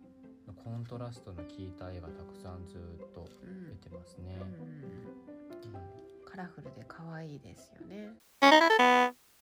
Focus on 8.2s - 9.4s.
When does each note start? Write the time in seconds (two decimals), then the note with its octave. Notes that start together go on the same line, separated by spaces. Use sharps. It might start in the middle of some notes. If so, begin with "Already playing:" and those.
8.42 C#4
8.51 D#4
8.60 E4
8.70 A4
8.79 B3